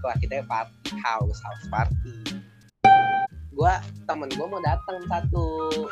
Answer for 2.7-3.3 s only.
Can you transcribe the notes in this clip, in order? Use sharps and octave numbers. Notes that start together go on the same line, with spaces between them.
G5